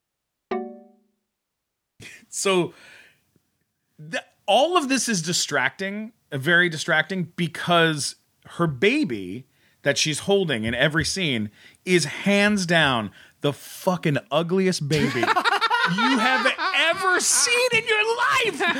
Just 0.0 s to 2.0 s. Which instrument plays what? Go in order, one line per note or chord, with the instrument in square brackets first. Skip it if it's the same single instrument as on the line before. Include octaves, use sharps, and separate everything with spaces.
[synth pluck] G#3 A#3 F#4 G4 D5 F#5